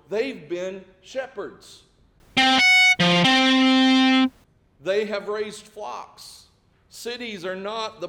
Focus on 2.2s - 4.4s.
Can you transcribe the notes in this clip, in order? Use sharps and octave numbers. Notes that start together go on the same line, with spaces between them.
C4
F#5
F3
C4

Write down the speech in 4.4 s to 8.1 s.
They have raised flocks. Cities are not the